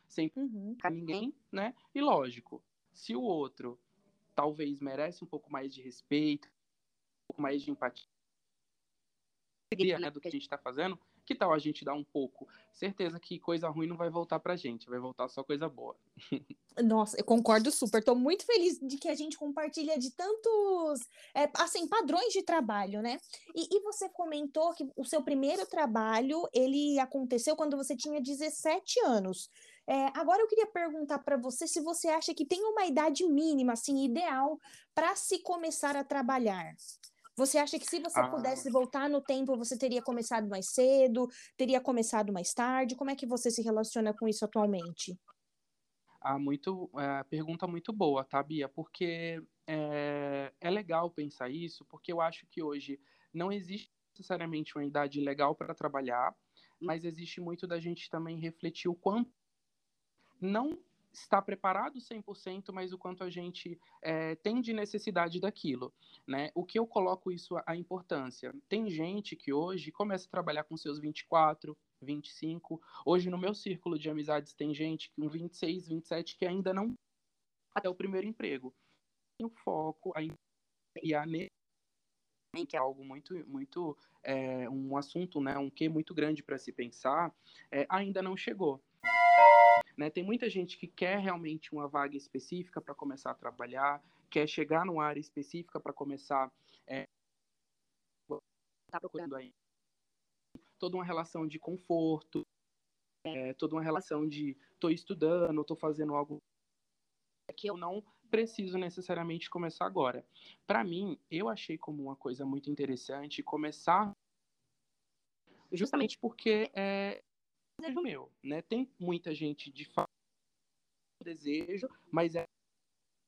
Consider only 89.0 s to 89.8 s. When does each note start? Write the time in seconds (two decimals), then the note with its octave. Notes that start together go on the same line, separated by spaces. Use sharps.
89.04 F5 B5
89.38 D5 A#5